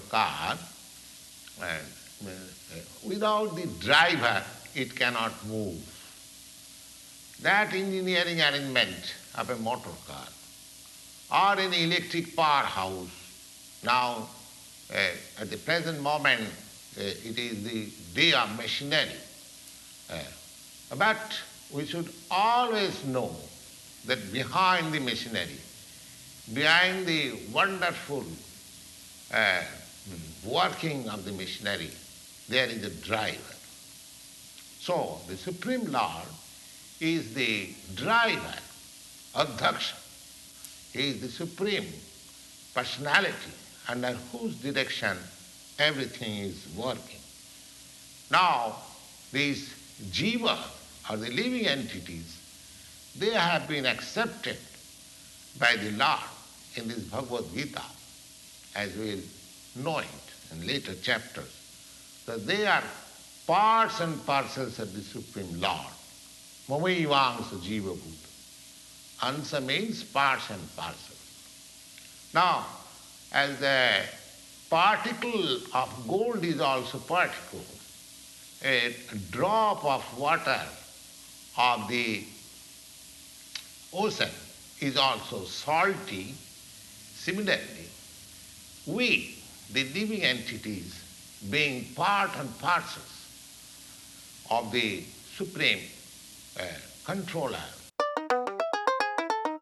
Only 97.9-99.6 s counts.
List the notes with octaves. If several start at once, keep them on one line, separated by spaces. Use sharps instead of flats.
D5
D#4
B3
G3
E5
G#4
C5
G#4
E4
A4
D#4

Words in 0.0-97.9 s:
car, uh, without the driver it cannot move. That engineering arrangement of a motor car or an electric powerhouse, now uh, at the present moment uh, it is the day of machinery, uh, but we should always know that behind the machinery, behind the wonderful uh, working of the machinery, there is a driver. So the Supreme Lord is the driver, Adhyaksha. He is the Supreme Personality under whose direction everything is working. Now, these jiva, or the living entities, they have been accepted by the Lord in this Bhagavad Gita, as we will know it in later chapters, that they are parts and parcels of the Supreme Lord. Mamaivangsa jiva bhuta. Ansa means parts and parcel. Now, as the particle of gold is also particle, a drop of water of the ocean is also salty. Similarly, we, the living entities, being part and parcels of the Supreme Controller,